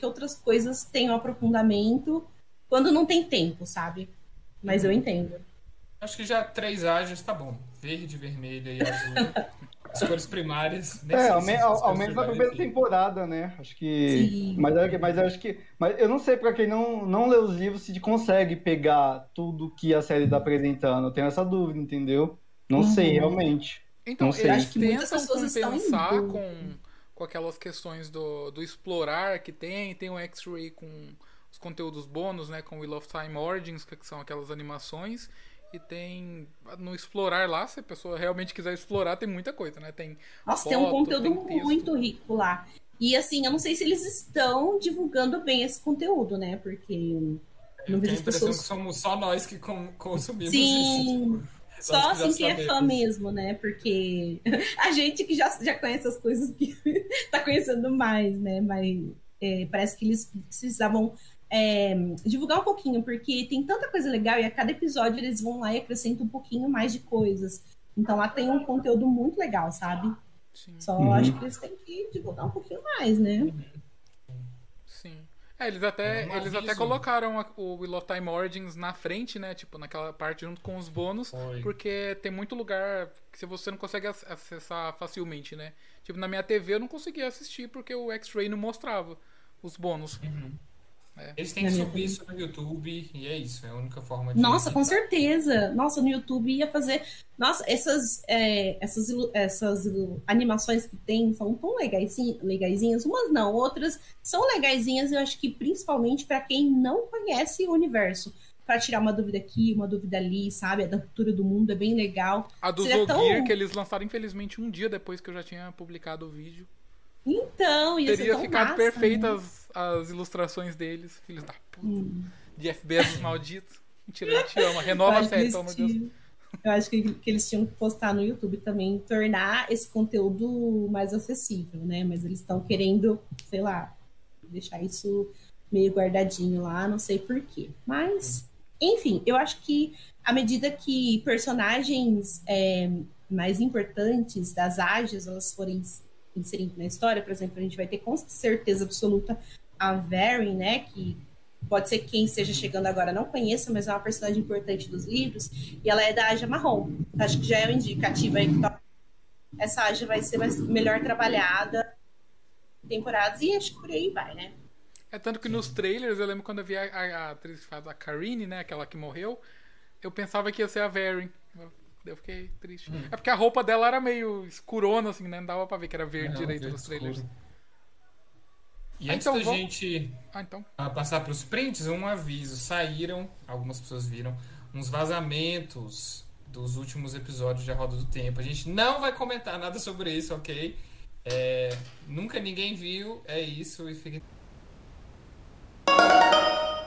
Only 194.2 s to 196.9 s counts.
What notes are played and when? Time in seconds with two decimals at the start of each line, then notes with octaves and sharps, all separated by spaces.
195.87 C#5
195.99 F5
196.10 F#5
196.21 A#5
196.32 D#5